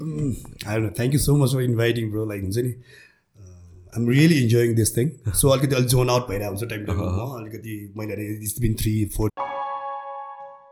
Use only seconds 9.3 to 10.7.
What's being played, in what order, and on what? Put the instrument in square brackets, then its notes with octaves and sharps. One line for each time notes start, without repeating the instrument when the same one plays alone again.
[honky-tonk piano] C#5 G#5 A5 B5 C#6